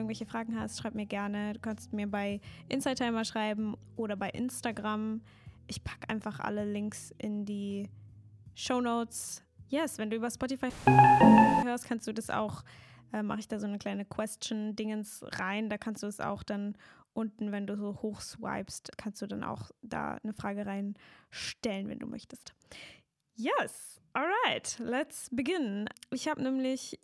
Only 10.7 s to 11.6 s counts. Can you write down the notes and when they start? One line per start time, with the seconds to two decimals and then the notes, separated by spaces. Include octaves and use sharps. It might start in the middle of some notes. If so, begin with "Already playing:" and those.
10.87 C3 G#5
10.99 G#5
11.04 A5
11.20 F3 A3 C#4 A#5
11.38 A5